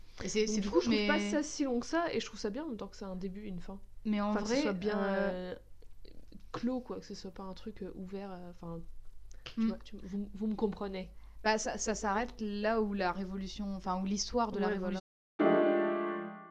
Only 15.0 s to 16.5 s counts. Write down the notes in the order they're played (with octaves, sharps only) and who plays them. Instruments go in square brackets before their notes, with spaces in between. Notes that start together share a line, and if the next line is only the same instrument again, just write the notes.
[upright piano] F3 G#3 A3 D4 G4